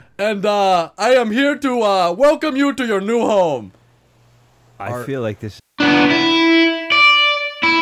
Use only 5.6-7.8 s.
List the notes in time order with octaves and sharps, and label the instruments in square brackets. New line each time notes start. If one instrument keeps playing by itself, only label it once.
[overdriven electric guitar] B3 D4
E4
D5
E4